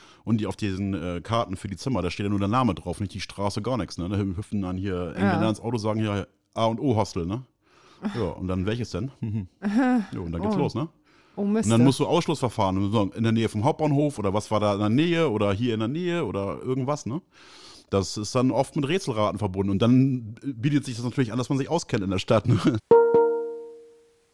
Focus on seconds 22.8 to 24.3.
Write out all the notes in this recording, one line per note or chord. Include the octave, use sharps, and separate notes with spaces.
A#4
A#4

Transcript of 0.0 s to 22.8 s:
Und die auf diesen äh, Karten für die Zimmer, da steht ja nur der Name drauf, nicht die Straße, gar nichts. Ne? Da hüpfen dann hier Engländer ja. ins Auto, sagen ja A und O Hostel, ne? Ja, und dann welches denn? ja, und dann geht's oh. los, ne? Oh. Und dann musst du Ausschlussverfahren in der Nähe vom Hauptbahnhof oder was war da in der Nähe oder hier in der Nähe oder irgendwas, ne? Das ist dann oft mit Rätselraten verbunden. Und dann bietet sich das natürlich an, dass man sich auskennt in der Stadt, ne?